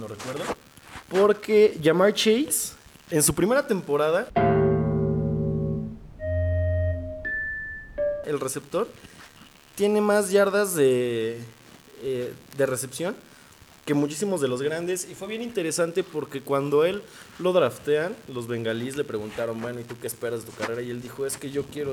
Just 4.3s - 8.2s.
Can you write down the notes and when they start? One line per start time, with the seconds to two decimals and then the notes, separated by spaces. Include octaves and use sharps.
4.36 D#2 A2 G4 F5
6.20 F2 D#5
7.25 A6
7.98 D5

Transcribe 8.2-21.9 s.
el receptor, tiene más yardas de, eh, de recepción que muchísimos de los grandes. Y fue bien interesante porque cuando él lo draftean, los bengalíes le preguntaron, bueno, ¿y tú qué esperas de tu carrera? Y él dijo, es que yo quiero